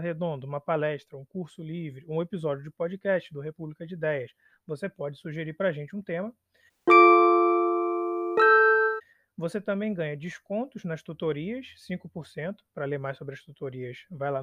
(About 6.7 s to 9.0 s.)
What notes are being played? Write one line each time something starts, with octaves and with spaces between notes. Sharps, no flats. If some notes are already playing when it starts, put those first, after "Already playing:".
F4 A4 D6 D7
A4 E6 G6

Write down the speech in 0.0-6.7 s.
redonda, uma palestra, um curso livre, um episódio de podcast do República de Ideias, você pode sugerir para a gente um tema.